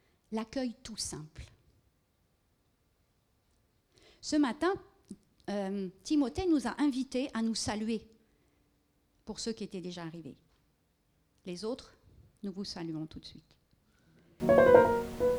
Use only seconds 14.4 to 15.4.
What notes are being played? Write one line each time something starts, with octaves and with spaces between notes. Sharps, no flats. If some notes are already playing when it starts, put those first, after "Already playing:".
Already playing: D#3 F#3 A#3
C#5
C5
B4
A#4 C5
A#4
B4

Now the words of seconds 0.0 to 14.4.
L'accueil tout simple. Ce matin, euh, Timothée nous a invités à nous saluer pour ceux qui étaient déjà arrivés. Les autres, nous vous saluons tout de suite.